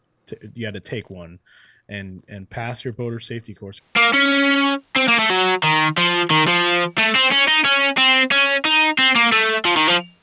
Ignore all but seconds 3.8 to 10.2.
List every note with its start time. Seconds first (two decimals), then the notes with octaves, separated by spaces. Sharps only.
3.96 A#3
4.14 C#4
4.96 C4
5.08 A#3
5.19 A3
5.30 F#3
5.63 D#3
5.97 F3
6.30 D#3
6.47 F3
6.98 A3
7.15 C4
7.31 C#4
7.48 D#4
7.65 C#4
7.98 C4
8.31 C#4
8.65 D#4
8.98 C4
9.16 A#3
9.32 A3
9.65 F3
9.77 D#3
9.88 F3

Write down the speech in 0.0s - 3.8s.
T- you had to take one and and pass your boater safety course.